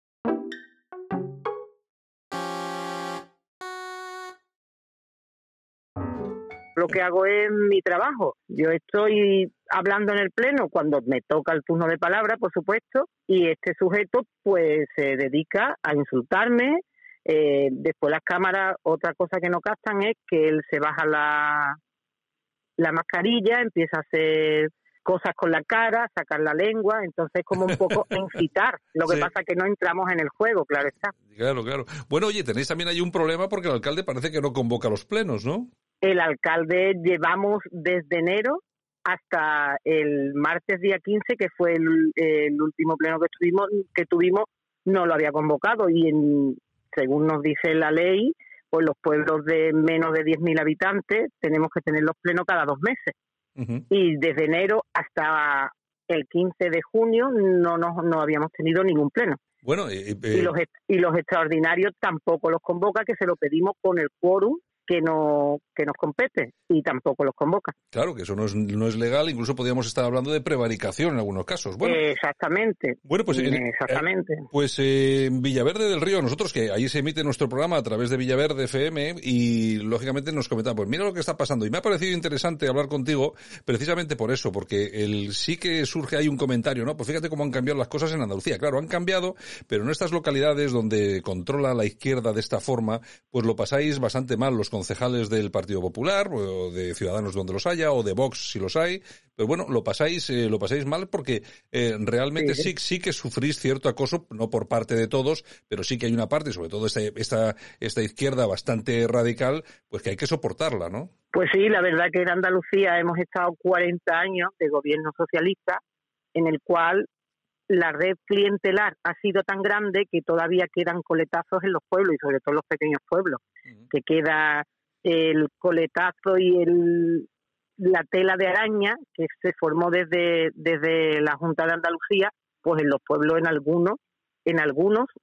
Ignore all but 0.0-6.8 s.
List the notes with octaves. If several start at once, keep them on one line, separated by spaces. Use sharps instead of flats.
A#3 B3 D4 E4 G4
G6 A6 A#6
F#4
C#3 F#3 G4
G#4 A#4 B4 C#6
F3 C#4 G4
F#4
A1 E2
G3 G#3 B3
A4
F#5 C#7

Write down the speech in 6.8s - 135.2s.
lo que hago es mi trabajo. Yo estoy hablando en el pleno cuando me toca el turno de palabra, por supuesto, y este sujeto pues se dedica a insultarme. Eh, después las cámaras, otra cosa que no captan es que él se baja la, la mascarilla, empieza a hacer cosas con la cara, sacar la lengua, entonces como un poco incitar. Lo que Sí. pasa es que no entramos en el juego, claro está. Claro, claro. Bueno, oye, tenéis también ahí un problema porque el alcalde parece que no convoca los plenos, ¿no? El alcalde llevamos desde enero hasta el martes día 15, que fue el, el último pleno que tuvimos, que tuvimos, no lo había convocado y en- según nos dice la ley, pues los pueblos de menos de 10.000 habitantes tenemos que tener los plenos cada dos meses. y desde enero hasta el 15 de junio no nos, no habíamos tenido ningún pleno. Bueno, eh, eh, Y, los, y los extraordinarios tampoco los convoca, que se lo pedimos con el quórum que, no, que nos compete y tampoco los convoca. claro que eso no es, no es legal, incluso podríamos estar hablando de prevaricación en algunos casos. Bueno, Exactamente. Bueno, pues en- Exactamente. Pues eh, Villaverde del Río, nosotros que ahí se emite nuestro programa a través de Villaverde FM y lógicamente nos comentaba, pues mira lo que está pasando y me ha parecido interesante hablar contigo precisamente por eso, porque el sí que surge ahí un comentario, ¿no? Pues fíjate cómo han cambiado las cosas en Andalucía. Claro, han cambiado, pero en estas localidades donde controla la izquierda de esta forma, pues lo pasáis bastante mal los concejales del Partido Popular o de Ciudadanos donde los haya o de Vox si los hay, pero bueno, lo pasáis eh, lo pasáis mal porque eh, realmente Sí, sí, sí que sufrís cierto acoso, no por parte de todos, pero sí que hay una parte, sobre todo esta, esta, esta izquierda bastante radical, pues que hay que soportarla, ¿no? Pues sí, la verdad que en Andalucía hemos estado 40 años de gobierno socialista en el cual la red clientelar ha sido tan grande que todavía quedan coletazos en los pueblos y sobre todo en los pequeños pueblos, que queda el coletazo y el, la tela de araña que se formó desde, desde la Junta de Andalucía, pues en los pueblos en algunos, en algunos